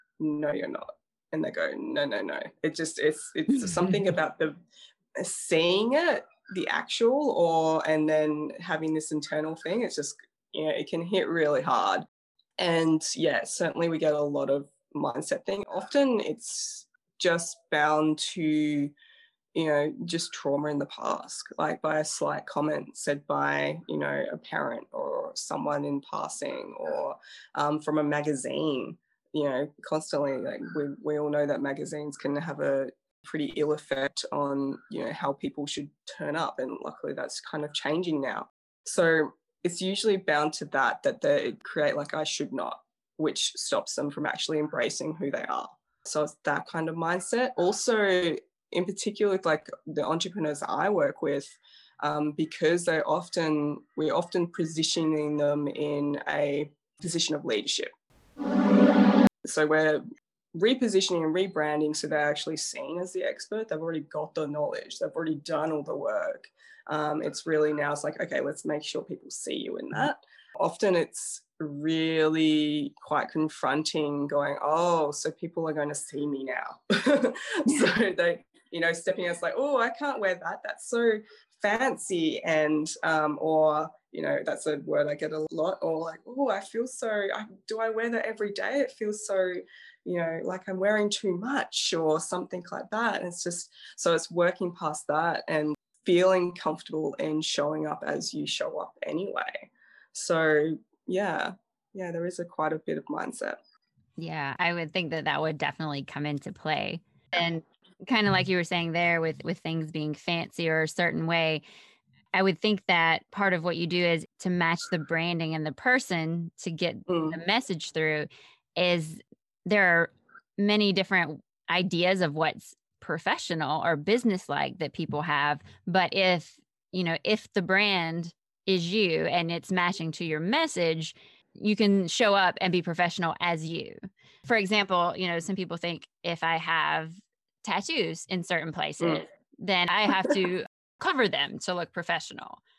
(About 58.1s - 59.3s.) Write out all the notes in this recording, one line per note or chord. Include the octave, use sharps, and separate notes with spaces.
G3 G#3 B3 C#4 D4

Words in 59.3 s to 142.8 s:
So we're repositioning and rebranding so they're actually seen as the expert. They've already got the knowledge. They've already done all the work. Um, it's really now it's like okay, let's make sure people see you in that. Often it's really quite confronting going oh so people are going to see me now. So they you know stepping out like oh i can't wear that. That's so fancy and um or you know that's a word i get a lot or like oh i feel so I, do i wear that every day? It feels so you know like i'm wearing too much or something like that. And it's just so it's working past that and feeling comfortable in showing up as you show up anyway. So yeah, yeah, there is a quite a bit of mindset. Yeah, I would think that that would definitely come into play. And kind of like you were saying there with with things being fancy or a certain way, I would think that part of what you do is to match the branding and the person to get mm. the message through is there are many different ideas of what's professional or business like that people have, but if, you know, if the brand is you and it's matching to your message, you can show up and be professional as you. For example, you know, some people think if I have tattoos in certain places, mm. then I have to cover them to look professional.